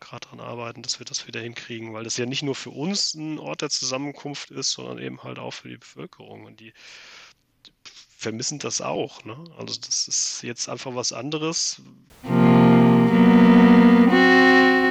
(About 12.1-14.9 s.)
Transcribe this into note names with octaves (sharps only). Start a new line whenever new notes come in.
C3 F3 A#3
F#3 A#3 B3
C4 F#4